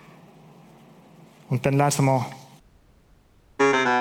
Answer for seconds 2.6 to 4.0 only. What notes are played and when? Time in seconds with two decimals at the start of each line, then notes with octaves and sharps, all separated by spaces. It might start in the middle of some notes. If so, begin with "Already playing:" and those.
3.59 C#3
3.73 C3
3.85 B2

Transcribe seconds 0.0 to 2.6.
Und dann lesen wir